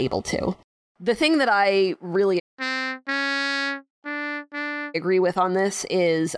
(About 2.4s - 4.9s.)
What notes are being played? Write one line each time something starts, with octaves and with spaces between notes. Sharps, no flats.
C4
C#4
D4
D4